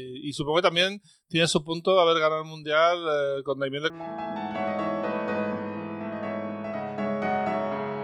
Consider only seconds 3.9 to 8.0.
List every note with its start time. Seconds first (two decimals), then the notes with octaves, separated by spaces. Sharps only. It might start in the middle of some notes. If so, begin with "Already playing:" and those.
Already playing: E3
4.00 E5 G#5
4.06 A3
4.18 E5 G#5
4.30 G#2
4.36 F#5 A5
4.51 F#5
4.55 G#2 C#5 E5
4.67 D#5
4.79 E3 C#5 E5
5.03 A3 B4 D#5
5.27 G#2 B4 D#5
5.53 G#2
5.77 E3
6.01 A3 E5
6.12 D#5
6.23 G#2 C#5 E5
6.49 G#2
6.64 E5
6.73 C#3 D#5 F#5
6.98 G#3 C#5 E5
7.22 F#2 D#5 F#5
7.46 F#2 C#5 E5
7.71 C#3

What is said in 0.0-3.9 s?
y, supongo que también tiene su punto haber ganado el Mundial eh, con Daimiel de